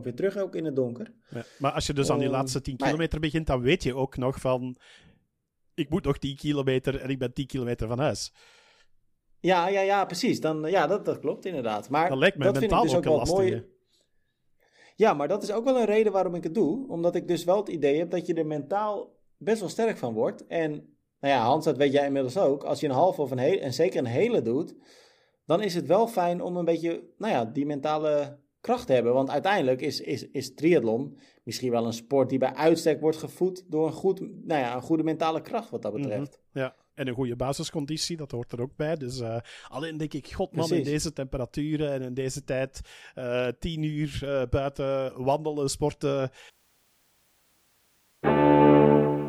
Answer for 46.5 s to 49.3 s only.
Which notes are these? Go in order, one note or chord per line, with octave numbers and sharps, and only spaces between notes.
D2 A3 D4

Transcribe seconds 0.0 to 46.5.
weer terug ook in het donker. Ja, maar als je dus aan die ehm, laatste tien kilometer begint, dan weet je ook nog van... Ik moet nog 10 kilometer en ik ben 10 kilometer van huis. Ja, ja, ja, precies. Dan, ja, dat, dat klopt inderdaad. Maar dat lijkt me dat mentaal vind ik dus ook, ook wel mooi. Ja, maar dat is ook wel een reden waarom ik het doe. Omdat ik dus wel het idee heb dat je er mentaal best wel sterk van wordt. En nou ja, Hans, dat weet jij inmiddels ook. Als je een halve of een hele, en zeker een hele doet, dan is het wel fijn om een beetje, nou ja, die mentale kracht te hebben. Want uiteindelijk is, is, is triathlon misschien wel een sport die bij uitstek wordt gevoed door een, goed, nou ja, een goede mentale kracht wat dat mhm, betreft. ja. en een goede basisconditie, dat hoort er ook bij. Dus uh, alleen denk ik, god man, in deze temperaturen en in deze tijd, uh, tien uur uh, buiten wandelen, sporten,